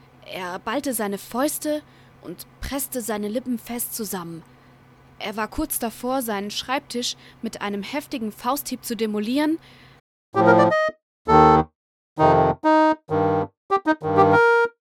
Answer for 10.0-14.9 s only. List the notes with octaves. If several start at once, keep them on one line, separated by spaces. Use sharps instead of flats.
A2 F3 G4
A#4
D5
D#5
D#2 D#3 A4
F2 C3 D#3 D#4
D#4
G2 D#3
G4
D#4
G2 D#3
G4
A#4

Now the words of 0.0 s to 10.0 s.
Er ballte seine Fäuste und presste seine Lippen fest zusammen. Er war kurz davor, seinen Schreibtisch mit einem heftigen Fausthieb zu demolieren,